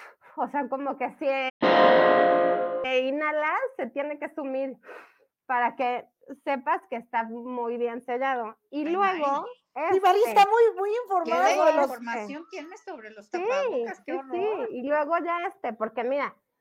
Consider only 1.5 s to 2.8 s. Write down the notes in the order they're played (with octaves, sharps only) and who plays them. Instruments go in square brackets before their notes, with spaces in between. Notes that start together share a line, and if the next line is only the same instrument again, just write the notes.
[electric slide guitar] D4 F4 G#4 C5 D#5 F#5